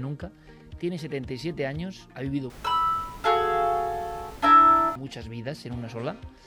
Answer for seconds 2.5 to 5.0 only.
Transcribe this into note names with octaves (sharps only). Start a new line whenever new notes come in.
B5 E6
F#4 G#4 A4 F5
D4 E4 E5 A#5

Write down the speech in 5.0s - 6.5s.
muchas vidas en una sola